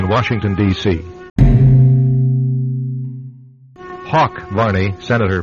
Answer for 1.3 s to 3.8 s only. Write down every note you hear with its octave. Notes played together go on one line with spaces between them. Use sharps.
C3 A#3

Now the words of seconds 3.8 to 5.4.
Hawk Varney, Senator